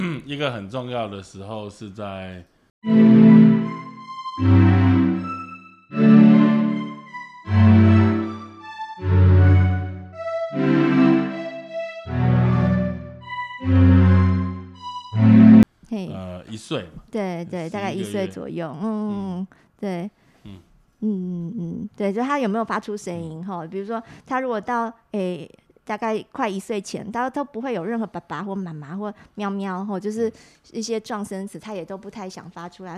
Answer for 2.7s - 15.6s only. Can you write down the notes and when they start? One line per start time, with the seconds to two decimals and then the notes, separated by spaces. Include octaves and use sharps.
2.81 C3 E3 A3 B5
3.21 B5
3.59 C6
3.97 C6
4.36 G2 F#3 C4 E4
5.13 E6
5.89 D3 F#3 A3 D4 E6
6.28 C6
6.66 C6
7.05 B5
7.42 G2 F#3 A3 E4 C6
7.81 E6
8.19 D6
8.58 A5
8.96 F#2 D3 F#3
9.34 F#5
10.11 E5
10.50 D3 G3 C4 E4
10.89 E5
11.27 E5
11.66 E5
12.04 E2 B2 F#3
12.42 D5
13.19 B5
13.58 F#2 F#3 C4
13.96 C6
14.72 B5
15.11 A2 F#3 A3 C4